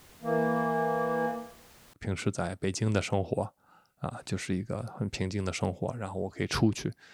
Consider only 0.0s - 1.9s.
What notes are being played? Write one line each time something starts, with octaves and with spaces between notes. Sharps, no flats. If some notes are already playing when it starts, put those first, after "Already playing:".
E3 A#3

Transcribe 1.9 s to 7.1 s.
平时在北京的生活啊，就是一个很平静的生活，然后我可以出去，